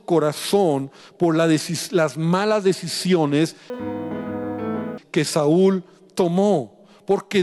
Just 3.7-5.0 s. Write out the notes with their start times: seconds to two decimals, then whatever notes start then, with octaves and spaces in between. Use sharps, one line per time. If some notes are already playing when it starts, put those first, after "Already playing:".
Already playing: B3
3.79 G#2
3.94 E3
4.11 G#3 B3
4.27 G#2
4.42 G#2
4.58 E3 A3
4.74 G#3 B3